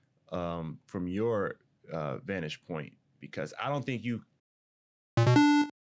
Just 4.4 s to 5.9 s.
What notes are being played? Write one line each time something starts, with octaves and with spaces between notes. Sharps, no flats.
A#2
B2
D4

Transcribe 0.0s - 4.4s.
um, from your uh, vantage point, because I don't think you